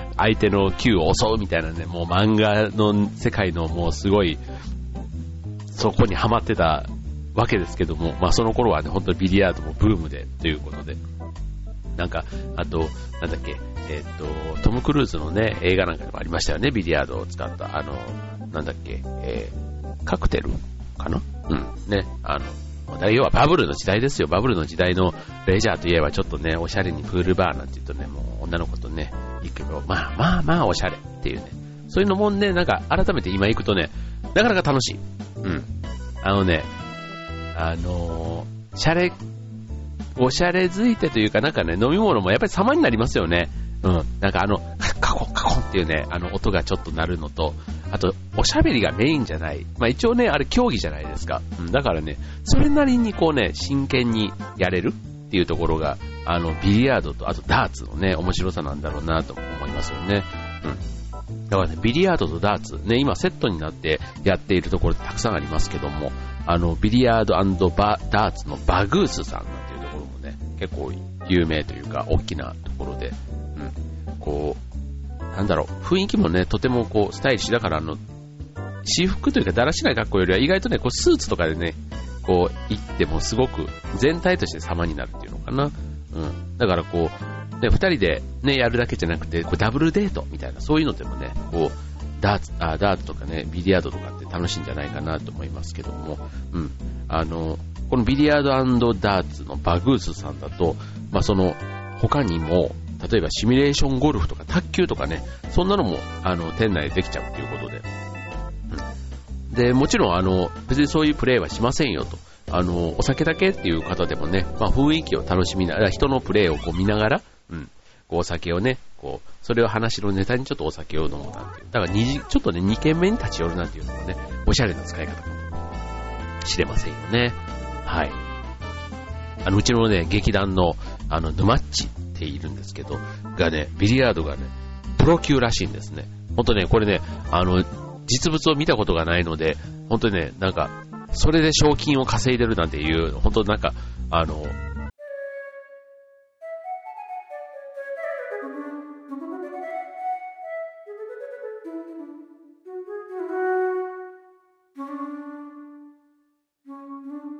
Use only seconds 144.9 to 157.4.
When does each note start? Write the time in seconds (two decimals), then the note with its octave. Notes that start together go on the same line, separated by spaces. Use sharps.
144.99 D5
145.08 C#5
146.41 E5
146.64 F#5
146.86 A5
146.97 G#5
147.09 F#5
147.30 D5
147.53 C#5
147.75 C#5
147.96 E5
148.04 D5
148.12 C#5
148.19 B4
148.31 G#4
148.42 C#4
148.53 D4
149.09 C#4
149.20 E4
149.31 F#4
149.42 D5
149.53 F#5
149.61 E5
149.71 F#5
149.98 F#5
150.42 E5
150.86 G#4
150.97 A4
151.08 B4
151.20 C#5
151.31 B4
151.42 A4
151.65 E4
151.87 E4
151.98 D4
152.65 F#4
152.87 G#4
153.09 F#4
153.20 E4
153.29 F#4
154.76 C#4
154.88 D4
156.66 C#4
157.04 C#4
157.10 D4